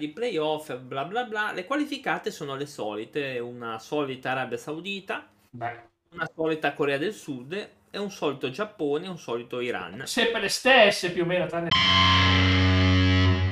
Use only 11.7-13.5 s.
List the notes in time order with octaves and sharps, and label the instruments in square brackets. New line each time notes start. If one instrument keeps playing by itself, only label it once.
[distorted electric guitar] F#2 C6